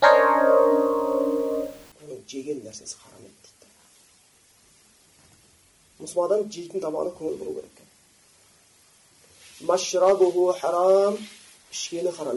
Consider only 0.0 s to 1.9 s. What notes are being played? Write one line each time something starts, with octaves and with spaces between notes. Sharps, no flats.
C#4 D4 A#4 C5 C#5 D#5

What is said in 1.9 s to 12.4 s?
оның жеген нәрсесі харам еді дейді. Мұсылман адам жейтін тамағына көңіл бұру керек. Машрабуху харам ішкені харам